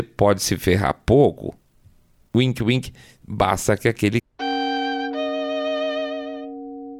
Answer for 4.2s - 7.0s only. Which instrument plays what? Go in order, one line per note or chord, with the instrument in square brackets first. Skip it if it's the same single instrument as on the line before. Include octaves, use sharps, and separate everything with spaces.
[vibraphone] C#4 A#4 F#5 [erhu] G5
[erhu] D#5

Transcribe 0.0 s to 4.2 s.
pode se ferrar pouco, wink wink, basta que aquele